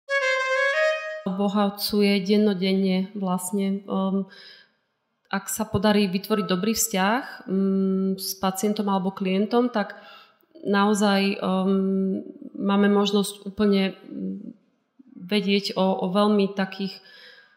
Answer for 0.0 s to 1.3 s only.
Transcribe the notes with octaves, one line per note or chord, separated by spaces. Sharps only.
C#5
C5
C5
C#5
D#5